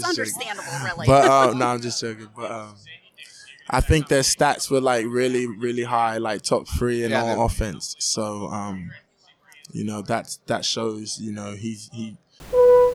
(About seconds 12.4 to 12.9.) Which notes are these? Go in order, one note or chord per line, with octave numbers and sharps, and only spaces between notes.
B4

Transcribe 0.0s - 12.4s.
understandable, really. But um, no, I'm just joking. But um, I think their stats were like really, really high, like top three in Yeah, all offense. So um, you know that's that shows you know he's he